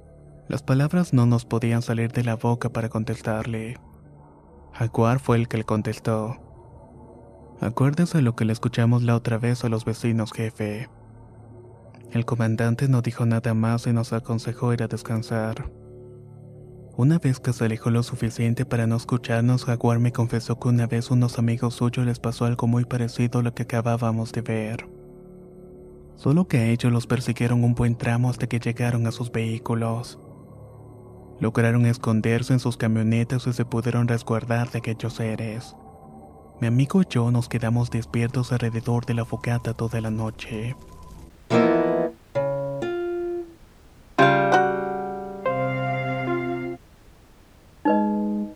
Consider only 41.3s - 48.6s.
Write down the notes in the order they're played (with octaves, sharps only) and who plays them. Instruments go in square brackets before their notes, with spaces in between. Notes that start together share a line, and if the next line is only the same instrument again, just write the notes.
[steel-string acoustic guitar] E3 F3 A#3 B3 E4 D#5
C#3
F4
[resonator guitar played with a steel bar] C#3 G3 [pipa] F4 F5
[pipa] F#4 F#5
[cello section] C3 F5 [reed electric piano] C5
[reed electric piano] F4
[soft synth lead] G#3 [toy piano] D#4 B4 D#5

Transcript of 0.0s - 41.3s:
Las palabras no nos podían salir de la boca para contestarle. Jaguar fue el que le contestó. Acuérdese lo que le escuchamos la otra vez a los vecinos, jefe. El comandante no dijo nada más y nos aconsejó ir a descansar. Una vez que se alejó lo suficiente para no escucharnos, Jaguar me confesó que una vez unos amigos suyos les pasó algo muy parecido a lo que acabábamos de ver. Solo que a ellos los persiguieron un buen tramo hasta que llegaron a sus vehículos. Lograron esconderse en sus camionetas y se pudieron resguardar de aquellos seres. Mi amigo y yo nos quedamos despiertos alrededor de la focata toda la noche.